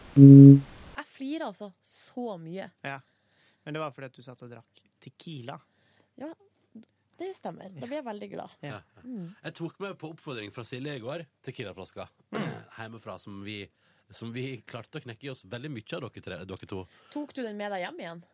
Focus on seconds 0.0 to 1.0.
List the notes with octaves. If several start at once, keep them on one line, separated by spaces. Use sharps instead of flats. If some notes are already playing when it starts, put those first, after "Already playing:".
C#3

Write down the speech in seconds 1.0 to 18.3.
Jeg flirer altså så mye. Ja. Men det var fordi at du satt og drakk Tequila. Ja, det stemmer. Da blir jeg veldig glad. Ja. Mm. Jeg tok med på oppfordring fra Silje i går Tequila-flaska hjemmefra som vi, som vi klarte å knekke i oss veldig mye av dere, tre, dere to. Tok du den med deg hjem igjen?